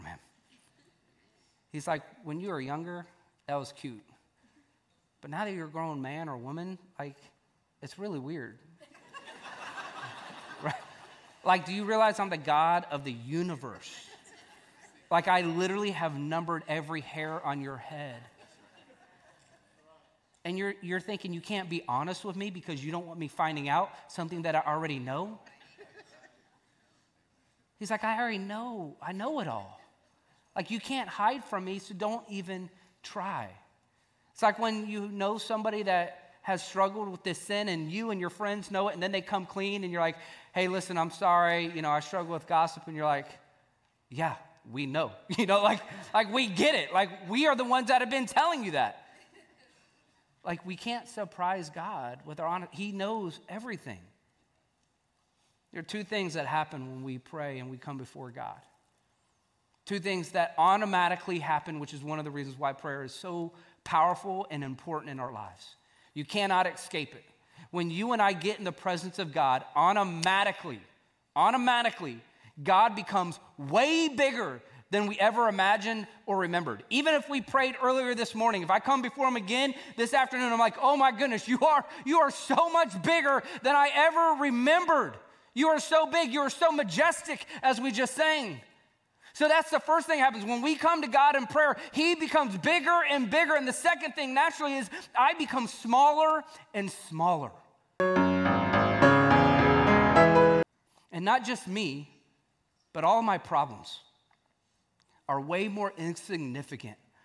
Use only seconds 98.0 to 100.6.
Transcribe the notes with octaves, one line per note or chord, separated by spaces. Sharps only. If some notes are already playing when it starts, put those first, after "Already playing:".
Already playing: F#3 C#5
F#2
G#1
G#1
C#3 C#5
E2
E1
G#3
E3 E5
B4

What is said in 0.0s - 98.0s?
Him. He's like, when you were younger, that was cute. But now that you're a grown man or woman, like, it's really weird. Like, do you realize I'm the God of the universe? Like, I literally have numbered every hair on your head. And you're, you're thinking you can't be honest with me because you don't want me finding out something that I already know? He's like, I already know. I know it all. Like, you can't hide from me, so don't even try. It's like when you know somebody that has struggled with this sin and you and your friends know it, and then they come clean and you're like, hey, listen, I'm sorry. You know, I struggle with gossip. And you're like, yeah, we know. You know, like, like we get it. Like, we are the ones that have been telling you that. Like, we can't surprise God with our honor. He knows everything. There are two things that happen when we pray and we come before God. Two things that automatically happen, which is one of the reasons why prayer is so powerful and important in our lives. You cannot escape it. When you and I get in the presence of God, automatically, automatically, God becomes way bigger than we ever imagined or remembered. Even if we prayed earlier this morning, if I come before him again this afternoon, I'm like, oh my goodness, you are, you are so much bigger than I ever remembered. You are so big, you are so majestic, as we just sang. So that's the first thing happens. When we come to God in prayer, He becomes bigger and bigger. And the second thing naturally is I become smaller and smaller.